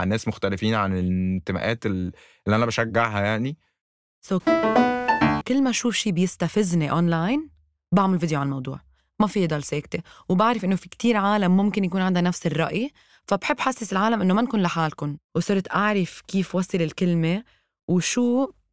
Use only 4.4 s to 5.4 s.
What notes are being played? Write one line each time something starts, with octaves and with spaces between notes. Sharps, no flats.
E4
A3
B3
A5
D2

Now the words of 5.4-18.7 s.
كل ما أشوف شيء بيستفزني اونلاين بعمل فيديو عن الموضوع. ما في ضل ساكتة. وبعرف إنه في كتير عالم ممكن يكون عندها نفس الرأي. فبحب حسس العالم إنه ما نكون لحالكم. وصرت أعرف كيف وصل الكلمة وشو